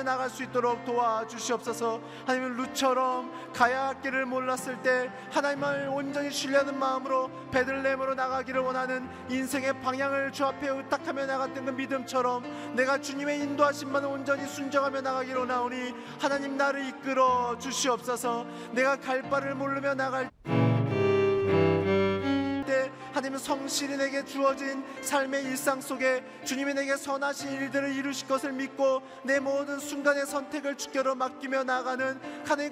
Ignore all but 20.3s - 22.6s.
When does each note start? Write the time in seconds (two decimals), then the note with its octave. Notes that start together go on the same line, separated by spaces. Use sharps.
20.47 A#2 C#3 E3
20.87 G#2 G4
21.44 G2 E3
21.84 G3
22.22 C#4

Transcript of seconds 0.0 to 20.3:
나갈 수 있도록 도와주시옵소서. 하나님 루처럼 가야 할 길을 몰랐을 때 하나님을 온전히 신뢰하는 마음으로 베들레헴으로 나가기를 원하는 인생의 방향을 주 앞에 의탁하며 나갔던 그 믿음처럼 내가 주님의 인도하심만 온전히 순정하며 나가기로 나오니 하나님 나를 이끌어 주시옵소서. 내가 갈 바를 모르며 나갈